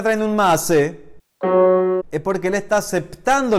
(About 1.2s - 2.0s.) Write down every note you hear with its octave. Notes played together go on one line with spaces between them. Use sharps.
F#3 C#5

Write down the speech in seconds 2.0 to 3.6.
es porque él está aceptando